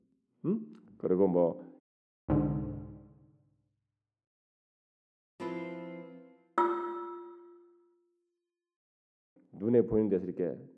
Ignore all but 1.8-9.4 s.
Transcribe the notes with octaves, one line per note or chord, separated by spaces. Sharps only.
C2 G#2 D3
F3 C4 E4 F4 B4
F4 E6